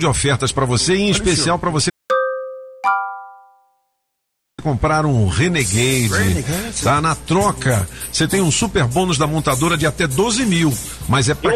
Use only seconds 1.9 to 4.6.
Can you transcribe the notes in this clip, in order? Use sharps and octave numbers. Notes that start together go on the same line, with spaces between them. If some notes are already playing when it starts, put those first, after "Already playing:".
C5 D6 D#6 G6
G5 B5 D6 F6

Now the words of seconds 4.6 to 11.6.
comprar um Renegade. Tá na troca. Você tem um super bônus da montadora de até 12 mil, mas é pra